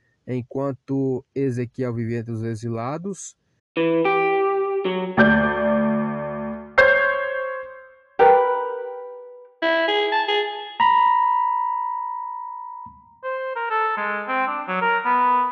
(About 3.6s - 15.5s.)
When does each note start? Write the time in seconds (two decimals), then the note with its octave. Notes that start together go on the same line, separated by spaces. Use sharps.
3.77 E3
4.05 G4
4.85 F#3
5.17 D2 D5 G6
6.78 C5 C#5 G6 C7
8.19 G4 A#4 B4
9.62 E4
9.88 G#4
10.12 A5
10.28 G#4
10.80 A#5 B5
13.24 C5
13.56 A#4
13.70 A4
13.97 G#3
14.28 C4
14.47 D4
14.68 F#3
14.81 A#4
15.05 B3